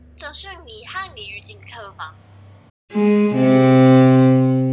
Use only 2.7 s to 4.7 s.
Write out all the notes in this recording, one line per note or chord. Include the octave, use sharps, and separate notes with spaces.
G#3
C3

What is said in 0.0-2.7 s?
则是你和李玉静的客房。